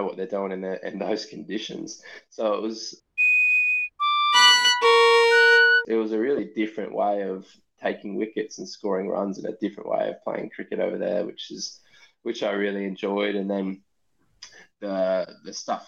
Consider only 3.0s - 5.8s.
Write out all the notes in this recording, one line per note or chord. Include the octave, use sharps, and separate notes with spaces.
D#7
D6
B5 F#6
A#4 C#6
F#6